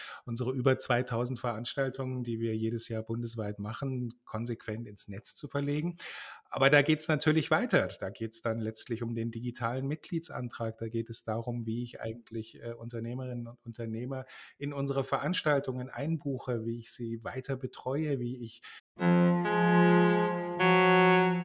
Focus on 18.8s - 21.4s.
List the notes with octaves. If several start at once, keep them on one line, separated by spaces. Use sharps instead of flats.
F2 F3
G#3
F3 F#3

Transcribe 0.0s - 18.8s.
unsere über 2000 Veranstaltungen, die wir jedes Jahr bundesweit machen, konsequent ins Netz zu verlegen. Aber da geht es natürlich weiter. Da geht es dann letztlich um den digitalen Mitgliedsantrag. Da geht es darum, wie ich eigentlich äh, Unternehmerinnen und Unternehmer in unsere Veranstaltungen einbuche, wie ich sie weiter betreue, wie ich